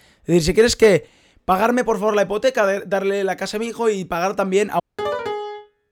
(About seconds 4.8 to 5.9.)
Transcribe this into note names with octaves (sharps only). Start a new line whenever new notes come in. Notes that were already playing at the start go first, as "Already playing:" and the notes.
G#4
D5
B4
A#4
G#4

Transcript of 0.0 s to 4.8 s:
Es decir, si quieres que pagarme por favor la hipoteca, darle la casa a mi hijo y pagar también a